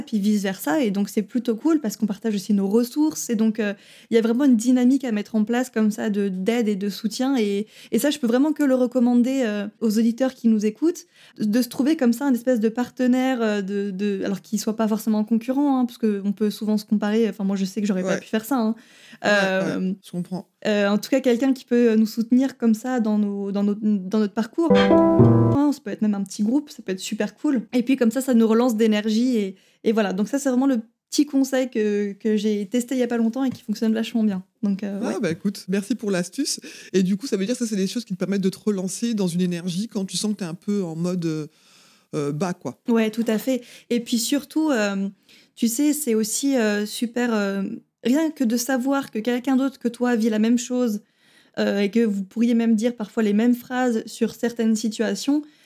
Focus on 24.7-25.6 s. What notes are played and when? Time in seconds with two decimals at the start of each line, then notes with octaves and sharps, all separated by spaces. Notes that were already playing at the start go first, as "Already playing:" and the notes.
Already playing: G3 B4
24.90 E4
25.19 A#2